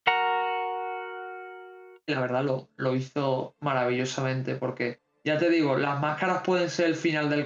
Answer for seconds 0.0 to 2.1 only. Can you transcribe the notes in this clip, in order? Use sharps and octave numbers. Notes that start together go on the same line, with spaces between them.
F#4 A#4 F#5 A#5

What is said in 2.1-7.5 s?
y la verdad lo, lo hizo maravillosamente porque, ya te digo, las máscaras pueden ser el final del